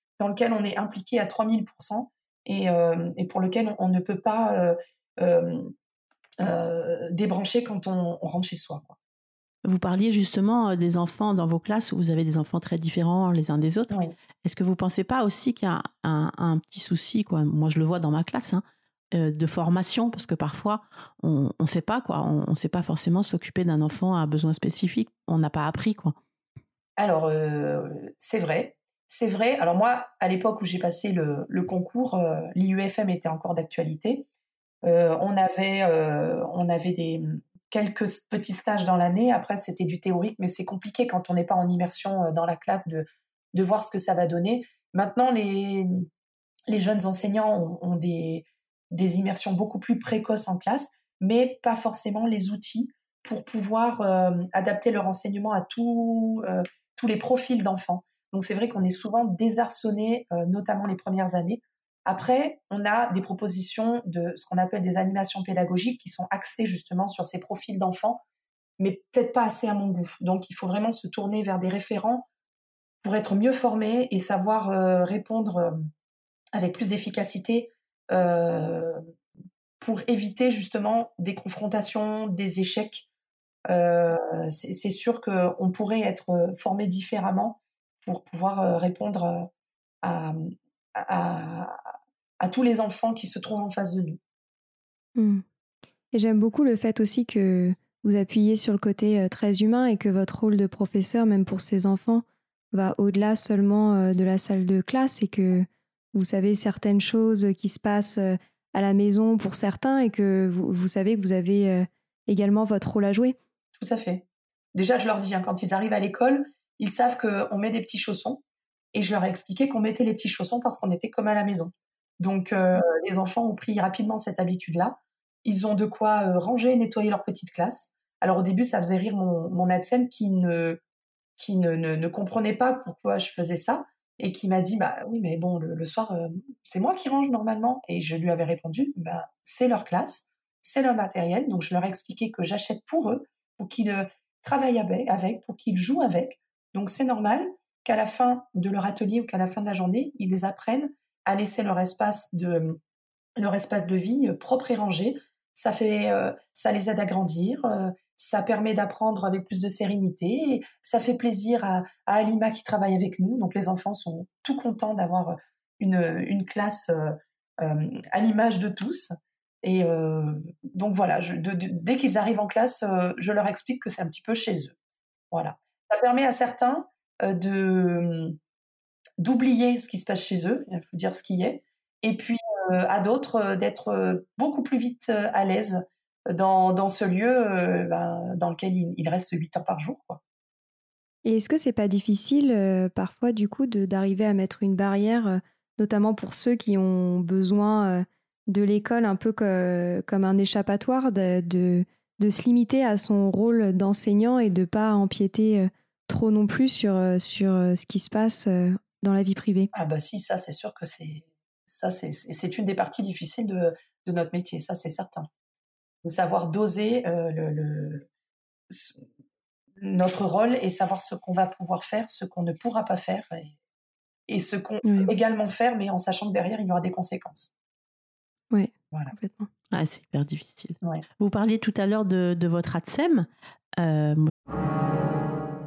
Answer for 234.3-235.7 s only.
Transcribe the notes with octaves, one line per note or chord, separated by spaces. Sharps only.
C#2 D3 D#3 F#3 A3 C#4